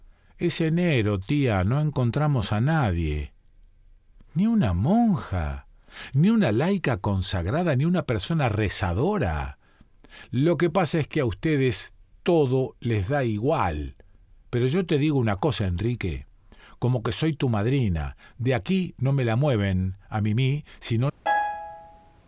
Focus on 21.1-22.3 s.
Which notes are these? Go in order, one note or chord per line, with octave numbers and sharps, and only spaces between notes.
E5 G#5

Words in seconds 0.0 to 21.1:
Es enero, tía, no encontramos a nadie. Ni una monja ni una laica consagrada, ni una persona rezadora. Lo que pasa es que a ustedes todo les da igual. Pero yo te digo una cosa, Enrique, como que soy tu madrina, de aquí no me la mueven a Mimí si no